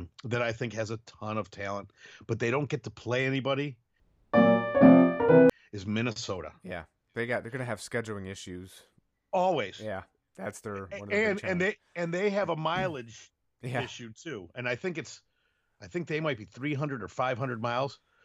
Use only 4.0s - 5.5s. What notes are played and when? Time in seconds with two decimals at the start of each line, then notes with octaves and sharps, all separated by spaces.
4.33 A#2 F#3 D5
4.75 C#5
4.81 C3 F3 D5
5.20 A#4
5.28 C3 E3 B4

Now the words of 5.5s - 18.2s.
is Minnesota. Yeah. They got they're gonna have scheduling issues. Always. Yeah. That's their one of their and and they and they have a mileage Yeah. issue too. And I think it's I think they might be 300 or 500 miles.